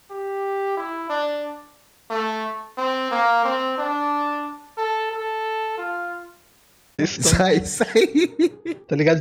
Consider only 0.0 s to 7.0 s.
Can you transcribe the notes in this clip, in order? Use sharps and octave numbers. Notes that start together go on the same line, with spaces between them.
G4
E4
D4
A3
C4
A#3
C4
D4
A4
A4
F4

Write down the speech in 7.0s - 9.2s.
velho, sai, sai. Tá ligado?